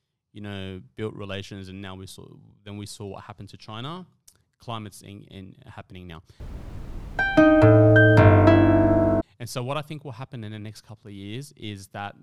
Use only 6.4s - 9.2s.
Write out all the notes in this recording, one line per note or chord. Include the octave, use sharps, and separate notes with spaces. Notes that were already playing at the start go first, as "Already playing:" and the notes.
G5
D#4
A2
G6
G1
E4